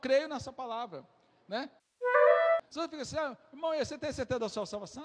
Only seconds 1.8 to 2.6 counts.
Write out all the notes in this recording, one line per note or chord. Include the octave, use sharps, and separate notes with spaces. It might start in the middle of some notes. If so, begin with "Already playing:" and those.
B4
D5
E5